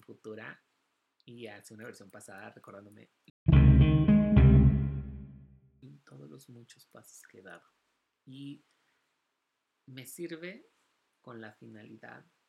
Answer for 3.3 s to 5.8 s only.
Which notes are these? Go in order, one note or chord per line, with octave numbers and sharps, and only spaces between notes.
E3
C#2 C3 D#3
D#3
G#3
C#2 C3 G3